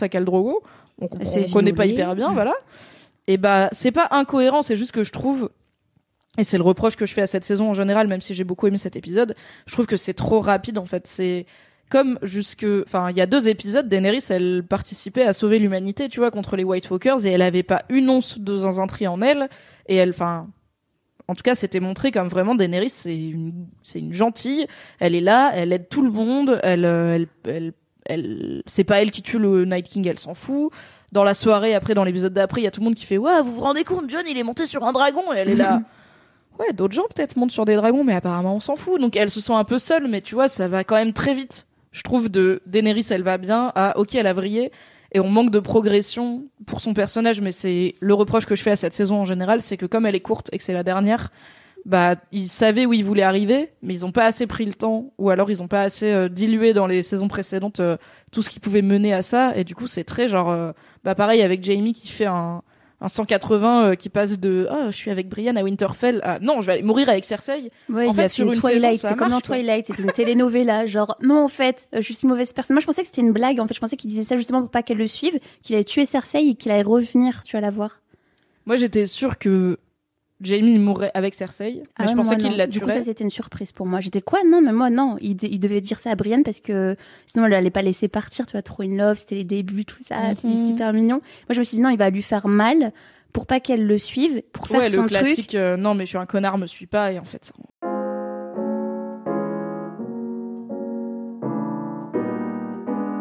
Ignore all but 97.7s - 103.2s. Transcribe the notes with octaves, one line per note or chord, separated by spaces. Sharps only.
G#3 C4 F4
F#3 A3 C#4
E3 G#3 C#4 F4 G#4
B2 F#3 A#3
F#3 A#3 C#4
C#3 E3 A3 D4
A#2 G3 B3 D#4
G#3 B3 D4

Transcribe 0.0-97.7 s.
à Khal Drogo. On, on connaît pas hyper bien, voilà. Et bah, c'est pas incohérent, c'est juste que je trouve, et c'est le reproche que je fais à cette saison en général, même si j'ai beaucoup aimé cet épisode, je trouve que c'est trop rapide, en fait. C'est comme jusque, enfin, il y a deux épisodes, Daenerys, elle participait à sauver l'humanité, tu vois, contre les White Walkers, et elle avait pas une once de zinzintrie en elle, et elle, enfin, en tout cas, c'était montré comme vraiment Daenerys, c'est une, c'est une gentille. Elle est là, elle aide tout le monde. Elle, euh, elle, elle, elle, c'est pas elle qui tue le Night King, elle s'en fout. Dans la soirée, après, dans l'épisode d'après, il y a tout le monde qui fait, ouais, vous vous rendez compte, John, il est monté sur un dragon, et elle est là. Ouais, d'autres gens peut-être montent sur des dragons, mais apparemment on s'en fout. Donc elles se sont un peu seules, mais tu vois, ça va quand même très vite. Je trouve de Daenerys, elle va bien, à ok, elle a vrillé, et on manque de progression pour son personnage, mais c'est le reproche que je fais à cette saison en général, c'est que comme elle est courte et que c'est la dernière, bah ils savaient où ils voulaient arriver, mais ils ont pas assez pris le temps, ou alors ils ont pas assez euh, dilué dans les saisons précédentes euh, tout ce qui pouvait mener à ça, et du coup c'est très genre, euh, bah pareil avec Jamie qui fait un un 180 euh, qui passe de oh je suis avec Brienne à Winterfell à non je vais aller mourir avec Cersei Ouais, En il fait, a fait sur une Twilight, c'est comme dans. Twilight, c'est une telenovela, genre non en fait, euh, je suis une mauvaise personne. Moi je pensais que c'était une blague, en fait je pensais qu'il disait ça justement pour pas qu'elle le suive, qu'il allait tuer Cersei et qu'il allait revenir, tu vas la voir. moi j'étais sûre que Jamie mourrait avec Cersei mais Ah je ouais, pensais qu'il la Du coup tuerait ça c'était une surprise pour moi. J'étais quoi? Non mais moi non, il, de- il devait dire ça à Brienne parce que sinon elle allait pas laisser partir, tu vois, trop in love, c'était les débuts, tout ça, est super mignon. Moi je me suis dit non, il va lui faire mal pour pas qu'elle le suive, pour faire ouais son le truc. classique euh, non mais je suis un connard me suis pas et en fait